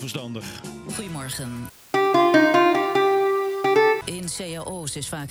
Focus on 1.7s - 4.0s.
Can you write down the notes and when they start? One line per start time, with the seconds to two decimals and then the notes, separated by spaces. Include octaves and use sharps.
1.94 G4
2.14 F4
2.34 D#4
2.54 F4
2.75 G4
2.95 G4
3.64 G4
3.76 A4